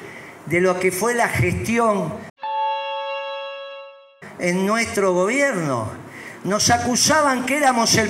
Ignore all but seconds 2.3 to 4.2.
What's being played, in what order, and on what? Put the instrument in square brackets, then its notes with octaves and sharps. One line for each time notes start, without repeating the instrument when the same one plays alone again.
[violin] C#5 E6 [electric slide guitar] A5